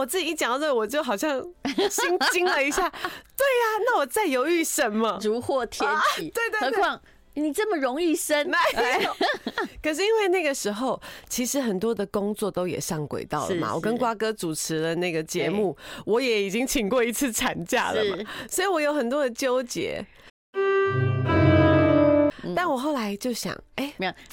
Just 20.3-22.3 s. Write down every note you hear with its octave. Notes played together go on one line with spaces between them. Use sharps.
G4
G#2 C3
F#2 C#3 D#4 E4
D4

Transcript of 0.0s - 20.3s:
我自己一讲到这，我就好像心惊了一下。对呀，那我在犹豫什么？如 获天启，对对，何况你这么容易生？可是因为那个时候，其实很多的工作都也上轨道了嘛。我跟瓜哥主持了那个节目，我也已经请过一次产假了嘛，所以我有很多的纠结。